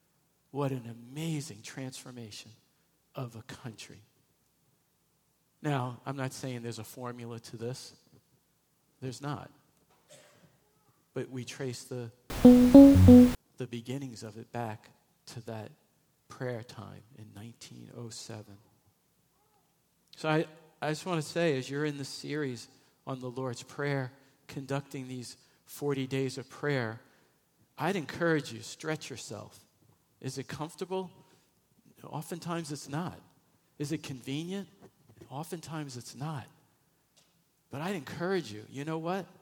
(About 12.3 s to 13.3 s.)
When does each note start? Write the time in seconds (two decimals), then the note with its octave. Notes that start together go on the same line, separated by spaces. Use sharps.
12.45 B3
12.75 C#4
12.95 F#2
13.08 B3